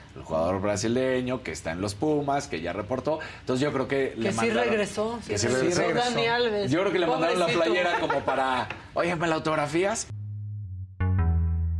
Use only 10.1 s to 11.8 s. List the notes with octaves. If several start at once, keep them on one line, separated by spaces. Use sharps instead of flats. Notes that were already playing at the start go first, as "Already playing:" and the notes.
Already playing: G#2
F#2
F#2
E2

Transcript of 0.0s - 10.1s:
El jugador brasileño que está en los Pumas, que ya reportó. Entonces yo creo que, le Que sí mandaron- regresó. Que sí sí regresó. regresó. Dani Alves. Yo creo que le mandaron la playera como para, oye, ¿me la autografías?